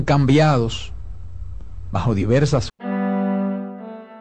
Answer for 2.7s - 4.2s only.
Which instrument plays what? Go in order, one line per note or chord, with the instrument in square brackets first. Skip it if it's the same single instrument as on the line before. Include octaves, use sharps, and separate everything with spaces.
[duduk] G3 [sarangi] B3
[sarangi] A3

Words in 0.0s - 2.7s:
cambiados bajo diversas